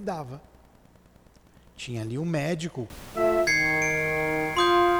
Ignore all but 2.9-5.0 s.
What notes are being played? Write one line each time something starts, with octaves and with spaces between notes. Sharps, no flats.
A3 F4 E5
D#3 G#6 C7 C#7
D7
F4 C6 D#6 G6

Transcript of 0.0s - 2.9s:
dava. Tinha ali um médico